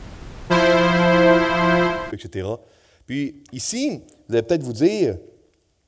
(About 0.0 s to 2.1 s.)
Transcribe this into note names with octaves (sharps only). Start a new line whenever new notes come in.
F3 E4 C5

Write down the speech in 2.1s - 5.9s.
etc. Puis ici, vous allez peut-être vous dire,